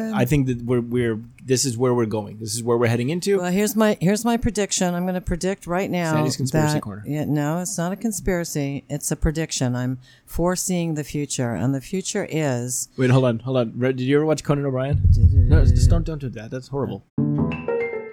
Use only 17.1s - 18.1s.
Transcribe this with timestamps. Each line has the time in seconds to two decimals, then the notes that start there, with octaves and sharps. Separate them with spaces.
17.18 D3
17.38 E2
17.52 E7
17.68 A#4
17.80 C7
17.93 A4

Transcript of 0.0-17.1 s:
don't- I think that we're we're this is where we're going. This is where we're heading into. Well, here's my here's my prediction. I'm going to predict right now. Sandy's conspiracy that- corner. Yeah, no, it's not a conspiracy. It's a prediction. I'm foreseeing the future, and the future is Wait, hold on, hold on. Did you ever watch Conan O'Brien? No, just don't don't do that. That's horrible.